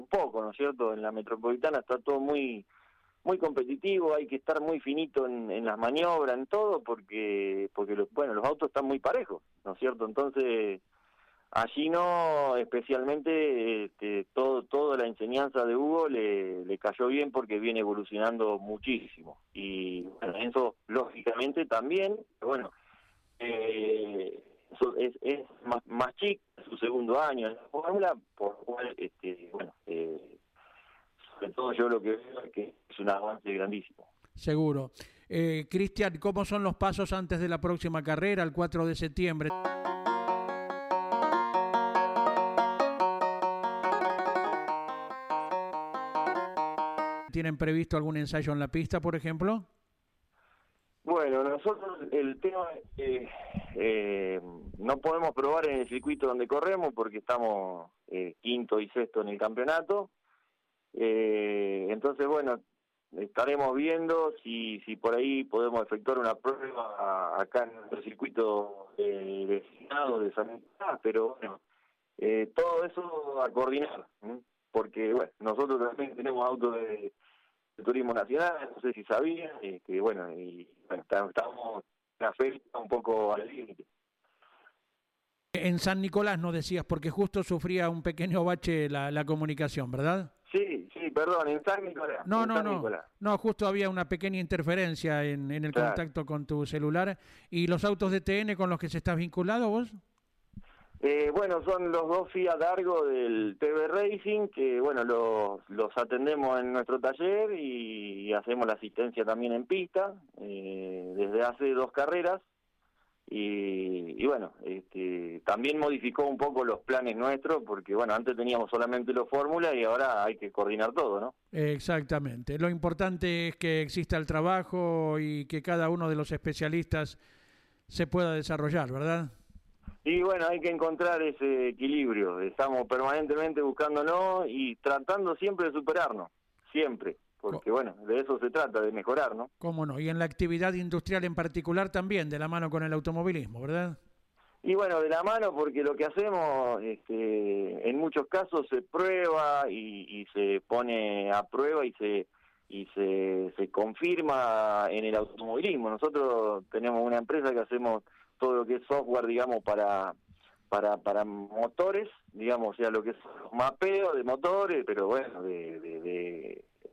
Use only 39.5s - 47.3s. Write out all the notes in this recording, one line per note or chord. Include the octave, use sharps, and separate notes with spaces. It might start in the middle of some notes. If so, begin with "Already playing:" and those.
Already playing: F#3
C#4 F#4
F#3 F4
A#3 F4
F#3
C#4
C#4
F#3
A#3
D#4
A#3 F4
F#3
A#3
F#3 C#5
A#3
D#5
F#3
A#3 F5
C#4 D#5
F#3
F#3 D#5
F#3
A#3
F#3 F#4
G#4
F#4
F#3
G#4
F#4
F#3 G#4
F#4
D#3 G#4
F#4
D#3
C4
C4
D#3
F#3
D#3
C4
D#3
F#4
F#3 F4
D#3
D#3
D#4